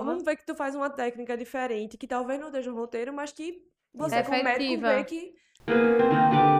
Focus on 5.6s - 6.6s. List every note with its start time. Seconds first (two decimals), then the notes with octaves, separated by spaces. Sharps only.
5.68 A#3 B3 G#4 B4
5.84 C#4
5.99 C4
6.11 D#3 A#3 D#4
6.31 D3 G4 B4 D6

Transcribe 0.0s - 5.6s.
vamos ver que tu faz uma técnica diferente, que talvez não esteja um roteiro, mas que você Exato. como médico vê que